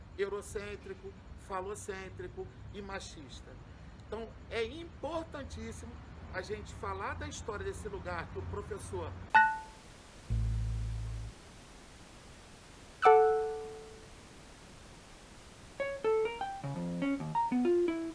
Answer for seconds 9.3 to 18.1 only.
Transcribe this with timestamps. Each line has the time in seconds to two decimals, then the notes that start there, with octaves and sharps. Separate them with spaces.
9.35 A5 F#6 A#6
10.30 A1
13.02 A4 F#5 D6 E6 F#6
15.80 C#5
16.04 A4
16.25 A#4
16.41 G5
16.64 C#3
16.76 F2
17.02 C#4
17.20 D#2
17.35 A#5
17.52 B3
17.65 F4
17.88 E4